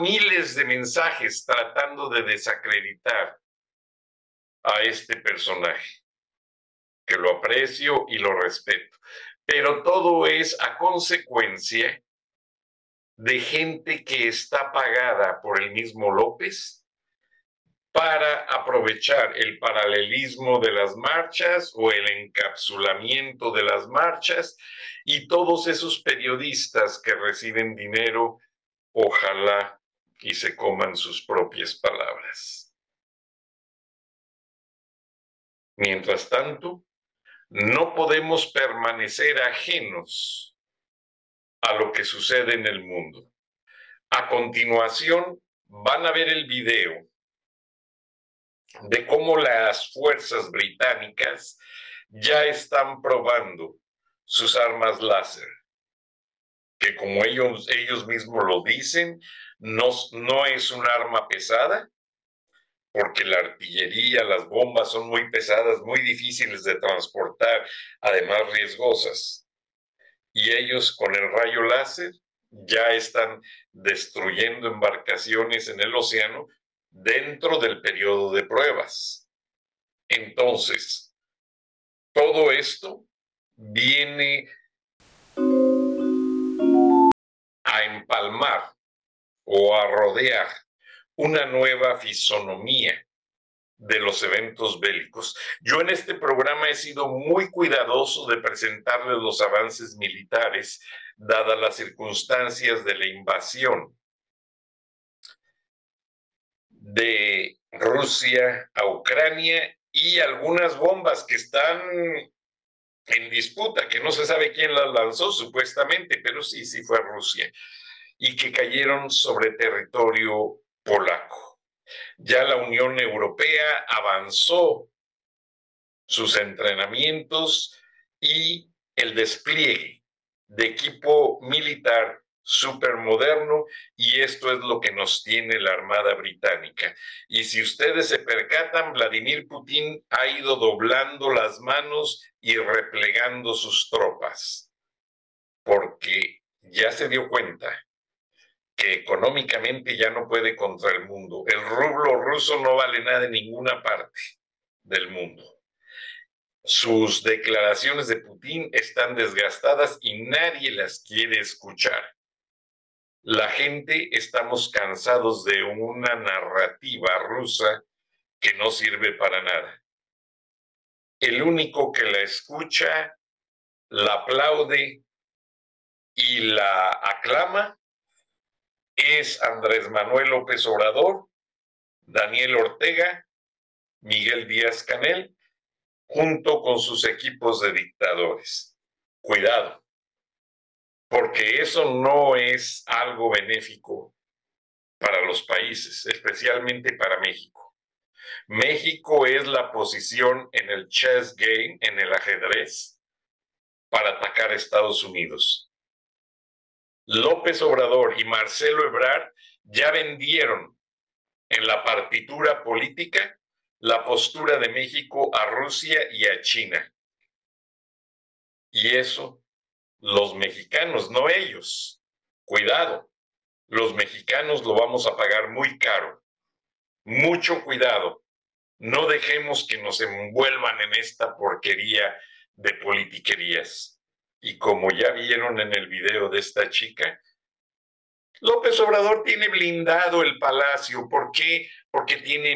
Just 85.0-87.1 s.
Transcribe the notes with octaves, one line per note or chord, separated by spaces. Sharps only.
C4 D#4 F#4 C#5
C5
C#5
C4 D#4 F#4
A#3 C#4 F4 D#5
F#5
A5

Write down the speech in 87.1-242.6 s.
a empalmar o a rodear una nueva fisonomía de los eventos bélicos. Yo en este programa he sido muy cuidadoso de presentarles los avances militares, dadas las circunstancias de la invasión de Rusia a Ucrania y algunas bombas que están en disputa, que no se sabe quién las lanzó supuestamente, pero sí, sí fue Rusia, y que cayeron sobre territorio polaco. Ya la Unión Europea avanzó sus entrenamientos y el despliegue de equipo militar moderno y esto es lo que nos tiene la Armada Británica. Y si ustedes se percatan, Vladimir Putin ha ido doblando las manos y replegando sus tropas, porque ya se dio cuenta que económicamente ya no puede contra el mundo. El rublo ruso no vale nada en ninguna parte del mundo. Sus declaraciones de Putin están desgastadas y nadie las quiere escuchar. La gente estamos cansados de una narrativa rusa que no sirve para nada. El único que la escucha, la aplaude y la aclama es Andrés Manuel López Obrador, Daniel Ortega, Miguel Díaz Canel, junto con sus equipos de dictadores. Cuidado, porque eso no es algo benéfico para los países, especialmente para México. México es la posición en el chess game, en el ajedrez, para atacar a Estados Unidos. López Obrador y Marcelo Ebrard ya vendieron en la partitura política la postura de México a Rusia y a China. Y eso los mexicanos, no ellos. Cuidado, los mexicanos lo vamos a pagar muy caro. Mucho cuidado. No dejemos que nos envuelvan en esta porquería de politiquerías. Y como ya vieron en el video de esta chica, López Obrador tiene blindado el palacio. ¿Por qué? Porque tiene